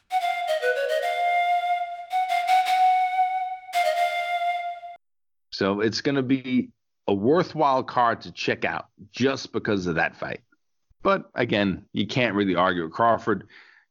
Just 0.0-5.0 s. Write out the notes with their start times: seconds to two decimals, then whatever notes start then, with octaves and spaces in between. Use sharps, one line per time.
0.11 F#5
0.21 F5
0.48 D#5
0.62 B4
0.75 C#5
0.89 D#5
1.02 F5
2.11 F#5
2.29 F5
2.48 F#5
2.66 F#5
3.74 F5
3.85 D#5
3.96 F5